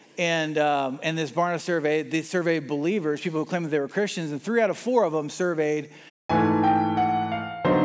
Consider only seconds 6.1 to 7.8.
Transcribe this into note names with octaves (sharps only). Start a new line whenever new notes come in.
G#2 E3 A3 G#5
G5
F#5
F5
D3 F#3 B3 D#4 C5